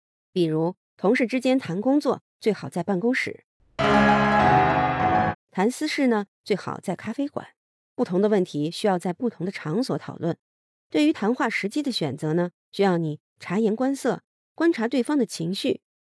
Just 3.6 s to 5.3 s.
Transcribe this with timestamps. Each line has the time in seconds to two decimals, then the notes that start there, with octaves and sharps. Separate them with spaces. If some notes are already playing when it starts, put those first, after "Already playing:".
3.79 C#2 C#3 G#3 E5
3.94 G#5
4.09 G#5
4.24 G#5
4.32 E5
4.39 E2 C3 D#3 F#5
4.70 E5
4.99 G#1 F#2 E3 A3 F#5
5.15 G#5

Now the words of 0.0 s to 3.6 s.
比如，同事之间谈工作最好在办公室，